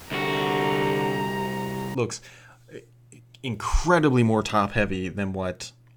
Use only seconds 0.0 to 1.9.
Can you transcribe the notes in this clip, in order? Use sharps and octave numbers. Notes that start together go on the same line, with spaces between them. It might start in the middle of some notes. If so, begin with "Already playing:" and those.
C2 D3 F#4 G4 A#5